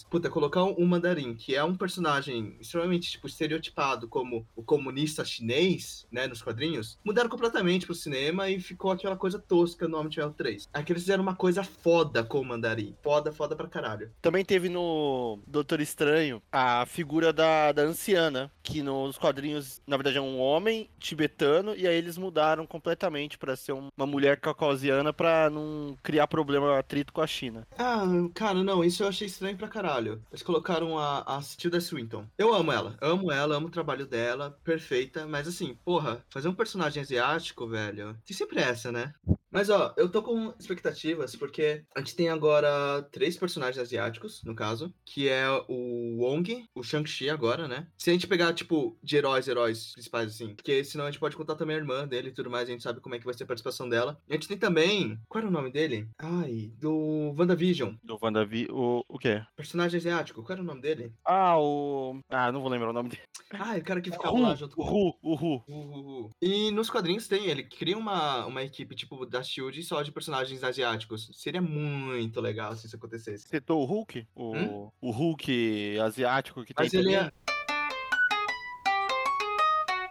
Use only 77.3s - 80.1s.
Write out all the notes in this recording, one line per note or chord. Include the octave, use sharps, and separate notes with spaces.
D5
D4
C5
F#6
G#4
B5
G4
C5
C#6
G#4
D#5
F#4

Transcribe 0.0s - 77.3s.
Puta, colocar um, um mandarim, que é um personagem extremamente, tipo, estereotipado como o comunista chinês, né, nos quadrinhos, mudaram completamente pro cinema e ficou aquela coisa tosca no Homem de Ferro 3. Aqui eles fizeram uma coisa foda com o mandarim. Foda, foda pra caralho. Também teve no Doutor Estranho a figura da, da anciana, que nos quadrinhos, na verdade, é um homem tibetano, e aí eles mudaram completamente pra ser um- uma mulher caucasiana pra não criar problema, atrito com a China. Ah, cara, não, isso eu achei estranho pra caralho. Eles colocaram a, a Tilda Swinton. Eu amo ela, amo ela, amo o trabalho dela, perfeita, mas assim, porra, fazer um personagem asiático, velho, tem sempre essa, né? Mas ó, eu tô com expectativas porque a gente tem agora três personagens asiáticos, no caso, que é o Wong, o Shang-Chi agora, né? Se a gente pegar, tipo, de heróis, heróis principais, assim, porque senão a gente pode contar também a irmã dele e tudo mais, a gente sabe como é que vai ser a participação dela. A gente tem também, qual era o nome dele? Ai, do WandaVision. Do WandaVi... O, o quê? Personagem asiático, qual era o nome dele? Ah, o... Ah, não vou lembrar o nome dele. Ah, o cara que O ficava lá junto o com Ru, o Ru. o Ru, Ru. E nos quadrinhos tem, ele cria uma, uma equipe tipo da Shield só de personagens asiáticos. Seria muito legal se isso acontecesse. Citou o Hulk? O, Hum? o Hulk asiático que tem Mas ele é.